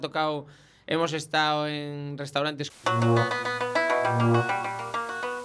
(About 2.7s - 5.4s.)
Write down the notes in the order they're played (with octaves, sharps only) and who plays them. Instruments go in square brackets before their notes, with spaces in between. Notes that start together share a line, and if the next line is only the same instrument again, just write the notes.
[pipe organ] A#2 [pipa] F#3
[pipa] F#3
B3
B3
B3
B3
E4
B2
[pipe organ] A#2 [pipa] G3
[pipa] A#3
F#4
G3
G3
A#3
A#3
F#4
B3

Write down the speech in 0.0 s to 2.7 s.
tocado, hemos estado en restaurantes